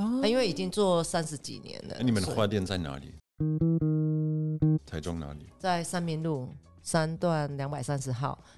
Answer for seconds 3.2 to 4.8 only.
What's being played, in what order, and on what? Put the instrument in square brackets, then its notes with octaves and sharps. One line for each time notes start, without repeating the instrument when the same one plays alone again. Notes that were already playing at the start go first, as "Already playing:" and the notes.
[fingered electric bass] D#3
E3
D#3
D#3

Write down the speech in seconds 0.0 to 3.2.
因为已经做三十几年了。哎你们的花店在哪里？